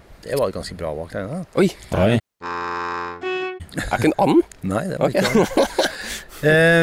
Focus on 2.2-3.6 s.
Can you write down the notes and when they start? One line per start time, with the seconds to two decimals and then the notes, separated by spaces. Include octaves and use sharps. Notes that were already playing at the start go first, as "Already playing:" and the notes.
2.42 F2
3.23 F#4